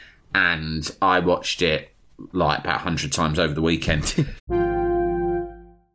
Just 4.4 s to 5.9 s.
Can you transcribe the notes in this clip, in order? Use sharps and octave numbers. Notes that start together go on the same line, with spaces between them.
G#1 F3 F4 G5